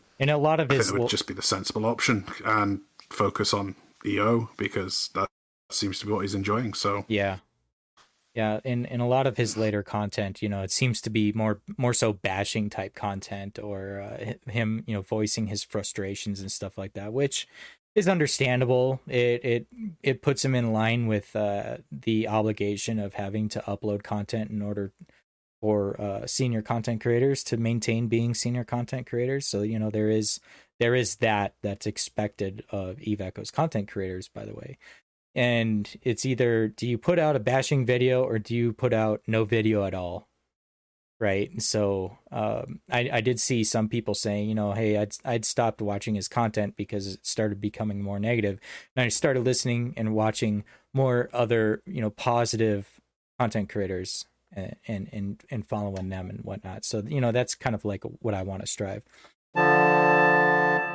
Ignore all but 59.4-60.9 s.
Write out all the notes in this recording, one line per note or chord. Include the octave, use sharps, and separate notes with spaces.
D3 F3 A5